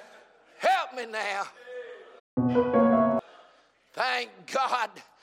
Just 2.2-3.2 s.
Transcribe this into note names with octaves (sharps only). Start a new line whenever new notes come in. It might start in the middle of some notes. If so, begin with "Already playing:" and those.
B2
B4
A#3 C#5
E5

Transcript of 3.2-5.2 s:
Thank God